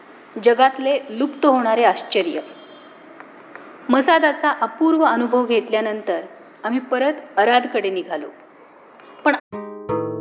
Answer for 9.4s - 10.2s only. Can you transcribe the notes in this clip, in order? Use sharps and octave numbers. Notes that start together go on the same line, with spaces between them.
G#3 D#4 G4
A2 D#3 A3 B4 A#5 D#6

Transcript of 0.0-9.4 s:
जगातले लुप्त होणारे आश्चर्य. मसादाचा अपूर्व अनुभव घेतल्यानंतर आम्ही परत अरादकडे निघालो. पण